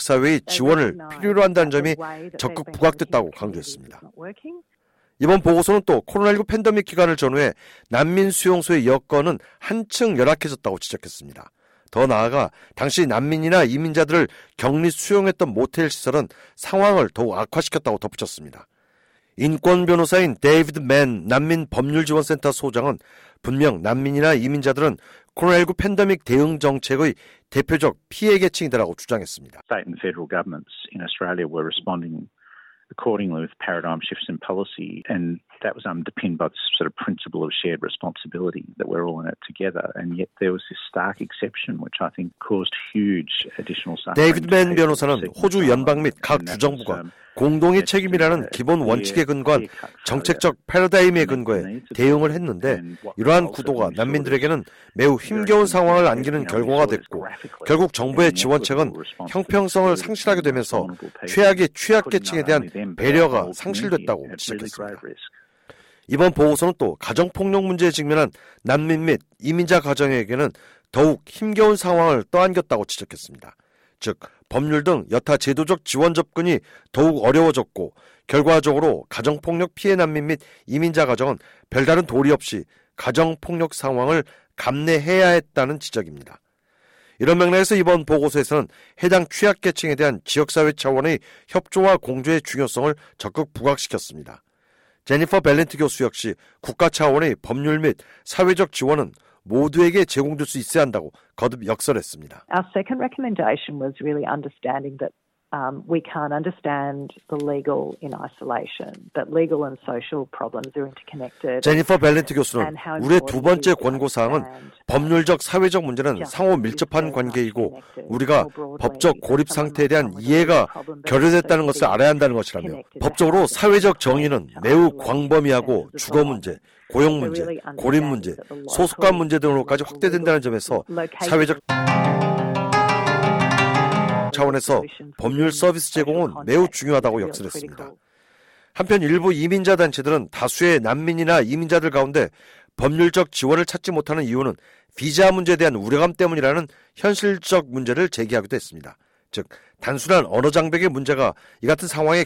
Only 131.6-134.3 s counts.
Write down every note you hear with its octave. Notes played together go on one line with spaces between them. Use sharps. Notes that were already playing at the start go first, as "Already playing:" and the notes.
C3 F4
F3 G#3 G4
D3
G#3
C3
G3
B2 G#4
G3 G4
D3 F4
F3 G#3
C3 G4
F4
G3 G4
D3 G#4
F3 G#3
B2